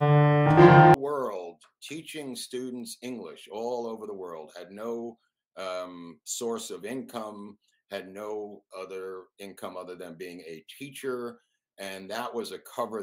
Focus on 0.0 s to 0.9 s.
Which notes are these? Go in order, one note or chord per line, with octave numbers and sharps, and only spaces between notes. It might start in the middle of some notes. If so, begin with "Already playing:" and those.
Already playing: D3
D#3
F3
D#3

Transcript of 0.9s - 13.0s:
world teaching students English all over the world, had no um, source of income, had no other income other than being a teacher. And that was a cover